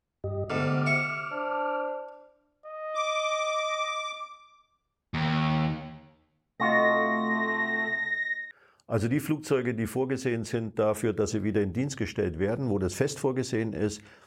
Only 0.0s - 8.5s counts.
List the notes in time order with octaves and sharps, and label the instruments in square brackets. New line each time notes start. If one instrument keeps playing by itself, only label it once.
[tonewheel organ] G2 G4 D#5
[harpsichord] D2 G#2 [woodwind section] C3 B3 [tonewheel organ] D6 F6
[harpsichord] E4 C#6
[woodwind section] D4 C5
[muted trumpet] D#5
[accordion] D6
[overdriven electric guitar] D#2
[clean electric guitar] C3 F4 F#4 [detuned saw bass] A3 [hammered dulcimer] D#4 [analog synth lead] A#6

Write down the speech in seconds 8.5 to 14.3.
Also die Flugzeuge, die vorgesehen sind dafür, dass sie wieder in Dienst gestellt werden, wo das fest vorgesehen ist,